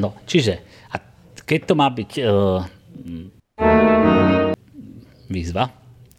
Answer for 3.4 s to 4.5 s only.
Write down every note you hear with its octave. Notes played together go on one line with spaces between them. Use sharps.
D#2 D#3 F#3 A3
F#2 D#3 F#3 D#4